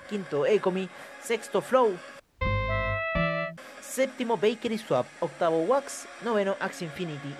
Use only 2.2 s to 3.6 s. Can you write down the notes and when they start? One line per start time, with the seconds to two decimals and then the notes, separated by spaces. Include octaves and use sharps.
2.41 G#1 G2 C5
2.68 E5
3.15 E3 D5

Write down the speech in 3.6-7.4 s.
Séptimo Bakery Swap. Octavo Wax. Noveno Axie Infinity.